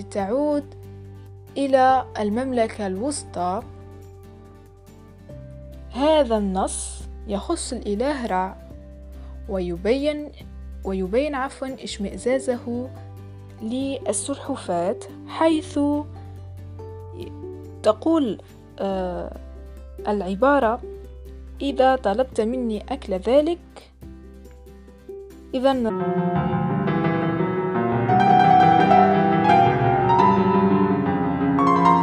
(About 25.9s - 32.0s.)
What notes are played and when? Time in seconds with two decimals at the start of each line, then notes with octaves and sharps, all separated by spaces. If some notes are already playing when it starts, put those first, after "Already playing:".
Already playing: F#3
26.00 F3
26.18 F3
26.35 D2
26.52 D2
26.70 G2
26.87 E3
27.04 E3
27.22 E3
27.39 F#3
27.57 F#3
27.75 A#2
27.92 C2
28.09 G2 F#5
28.20 G5
28.27 E3 F#5
28.39 E3 G5
28.50 F#5
28.60 E3 G5
28.71 F#5
28.78 G2 G5
28.91 E5 F#5
28.97 G2
29.14 E3
29.32 E3
29.44 G#5
29.49 B2 F5 G5
29.66 C#2
29.84 B2
30.02 F#3
30.09 A#5
30.19 G2 A5 B5
30.36 F#3
30.54 G2
30.70 D3
30.89 C#3
31.06 F2
31.23 C#3
31.41 C#3
31.58 F3 C#6
31.67 C6
31.75 F3 B5
31.85 A#5 C6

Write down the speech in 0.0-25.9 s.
تعود إلى المملكة الوسطى. هذا النص يخص الإله رع ويبين ويبين عفوا اشمئزازه للسلحفاة حيث تقول آه العبارة إذا طلبت مني أكل ذلك إذا